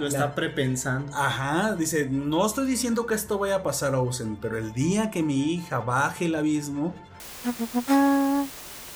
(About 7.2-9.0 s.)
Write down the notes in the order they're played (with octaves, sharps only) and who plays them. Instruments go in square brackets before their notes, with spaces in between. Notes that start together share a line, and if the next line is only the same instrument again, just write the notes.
[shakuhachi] B3
A#3
B3
C#4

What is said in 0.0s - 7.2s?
Lo la- está prepensando. Ajá, dice, no estoy diciendo que esto vaya a pasar a Olsen, pero el día que mi hija baje el abismo,